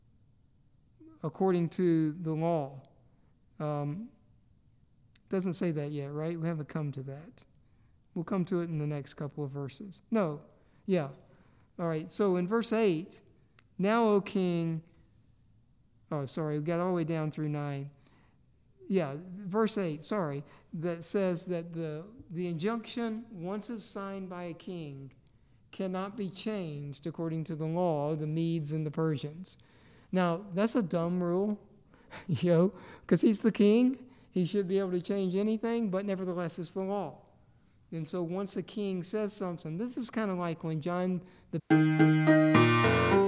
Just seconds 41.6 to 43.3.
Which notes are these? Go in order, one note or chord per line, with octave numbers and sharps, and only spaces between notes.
D#3
D#3
D#4
A#2
F1
G3